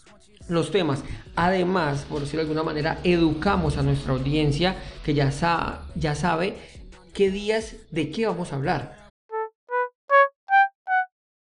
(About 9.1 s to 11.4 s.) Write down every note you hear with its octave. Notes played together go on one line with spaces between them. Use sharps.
A4
B4
C#5
G5
F#5